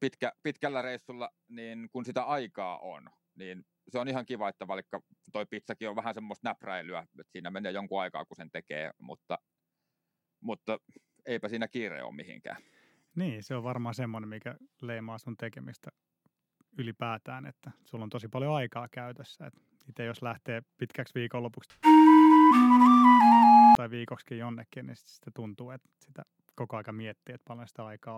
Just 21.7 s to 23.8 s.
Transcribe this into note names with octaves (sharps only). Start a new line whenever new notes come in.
D#4 A#5
B5
B5
B3 D6
B5
B5
D6
B5
A#3 G#5
A#5
G#5